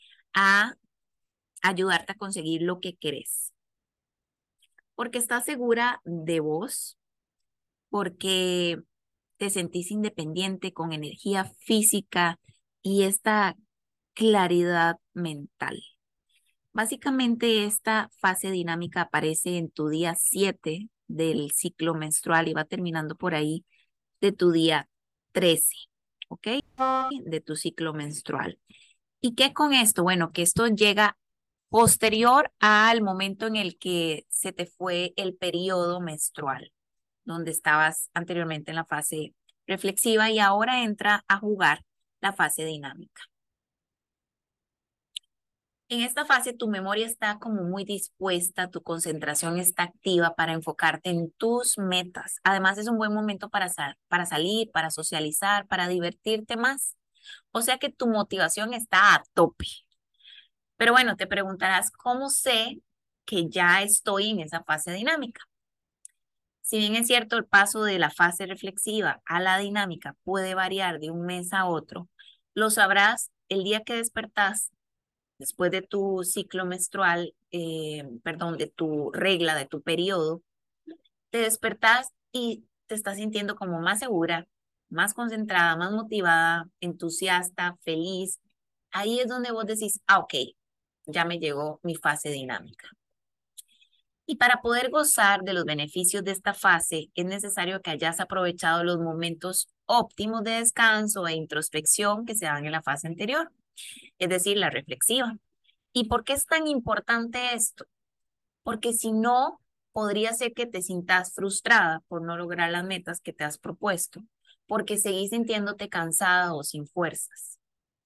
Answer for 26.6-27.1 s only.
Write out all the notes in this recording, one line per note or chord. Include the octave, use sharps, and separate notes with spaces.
C4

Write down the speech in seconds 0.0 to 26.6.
a ayudarte a conseguir lo que querés. Porque estás segura de vos, porque te sentís independiente con energía física y esta claridad mental. Básicamente esta fase dinámica aparece en tu día 7 del ciclo menstrual y va terminando por ahí de tu día 13, ¿ok?